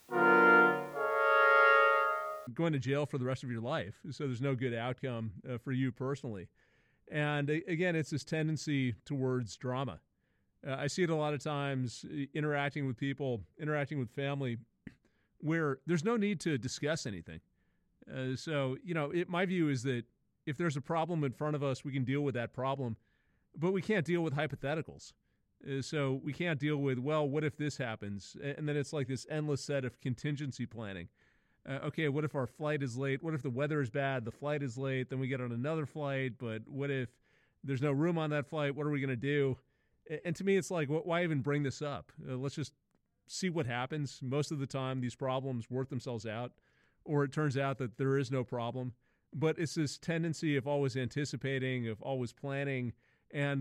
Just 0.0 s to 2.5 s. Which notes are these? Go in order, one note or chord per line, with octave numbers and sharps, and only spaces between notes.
D3 F#3 B3 F4 A#4
G#4 A4 C#5 D#5 F5